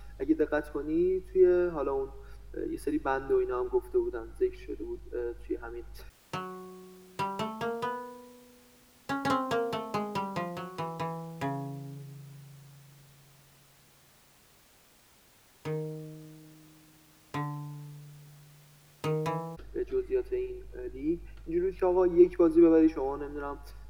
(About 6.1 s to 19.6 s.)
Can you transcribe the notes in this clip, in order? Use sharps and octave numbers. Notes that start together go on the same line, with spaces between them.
F#3
G3
A3
A#3
B3
C#4
C4 C#4
A#3
A3
G#3
G3
F3
F#3
E3
E3
C#3
D#3
D3
D#3
E3